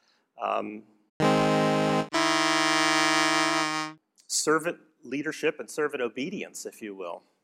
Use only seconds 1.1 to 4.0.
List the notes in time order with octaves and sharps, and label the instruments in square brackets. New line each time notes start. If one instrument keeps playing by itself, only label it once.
[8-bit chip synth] D#3 G#3 C4
[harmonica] D#3 [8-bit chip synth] E4